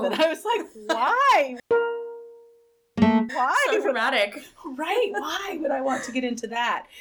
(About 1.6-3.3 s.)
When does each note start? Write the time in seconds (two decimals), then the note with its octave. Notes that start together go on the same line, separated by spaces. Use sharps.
1.71 A#4
2.97 A3 A#3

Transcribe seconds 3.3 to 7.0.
Why? so dramatic. Right. Why would I want to get into that?